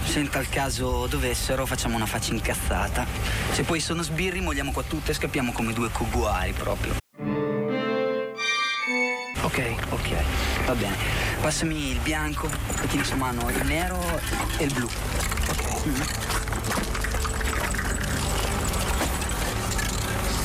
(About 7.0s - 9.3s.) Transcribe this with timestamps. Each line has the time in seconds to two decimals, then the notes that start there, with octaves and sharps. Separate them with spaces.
7.18 C2 G#2 D3
7.67 A3 C4
8.39 D6 G6 A#6 C7
8.80 B3 A5 C#7